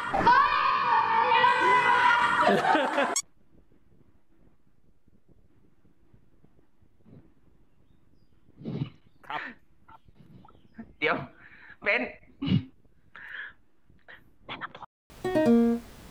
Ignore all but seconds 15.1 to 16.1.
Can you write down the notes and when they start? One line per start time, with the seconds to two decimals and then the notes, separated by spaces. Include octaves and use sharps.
15.24 F#4
15.35 D#4
15.46 A#3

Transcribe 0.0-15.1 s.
เฮ้ยคนเดียวค่ะครับเดี๋ยวเบนแนะนำตัว